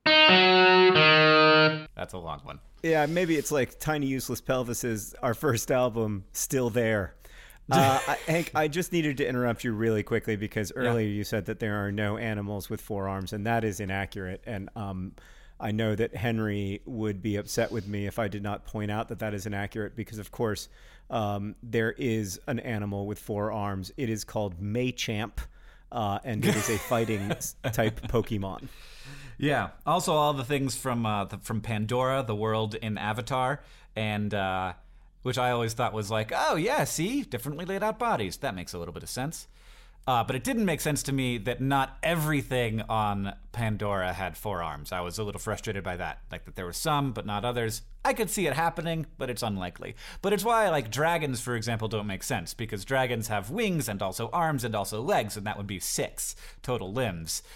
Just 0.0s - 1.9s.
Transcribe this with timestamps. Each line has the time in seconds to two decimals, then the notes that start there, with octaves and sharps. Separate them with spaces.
0.06 D#4
0.29 F#3
0.95 D#3